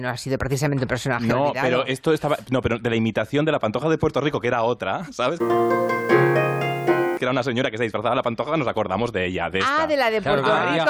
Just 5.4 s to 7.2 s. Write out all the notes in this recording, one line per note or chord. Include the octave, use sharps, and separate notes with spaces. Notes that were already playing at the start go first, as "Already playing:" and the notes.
Already playing: A#2 F3 A#3 D#4
F4
C5
C5
C#3 F3 C4 C#5
D#5
F5
F3 C4 D#4 F#5